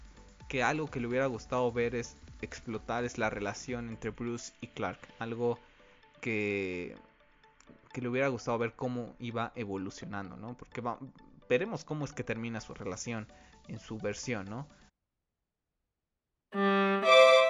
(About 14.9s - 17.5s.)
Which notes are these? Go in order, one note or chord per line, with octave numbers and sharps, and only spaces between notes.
G3
C5 E5 D6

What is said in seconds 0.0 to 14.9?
que algo que le hubiera gustado ver es explotar es la relación entre Bruce y Clark. Algo que que le hubiera gustado ver cómo iba evolucionando, ¿no? Porque veremos cómo es que termina su relación en su versión, ¿no?